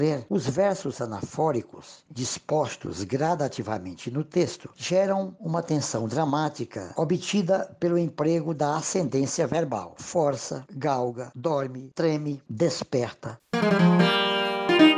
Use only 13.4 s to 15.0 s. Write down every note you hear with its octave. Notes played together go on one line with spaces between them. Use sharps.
A#3
G#3
G3
F3 G#3
G3 A#3
F4
D#4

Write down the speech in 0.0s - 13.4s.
ler, os versos anafóricos, dispostos gradativamente no texto, geram uma tensão dramática obtida pelo emprego da ascendência verbal. Força, galga, dorme, treme, desperta,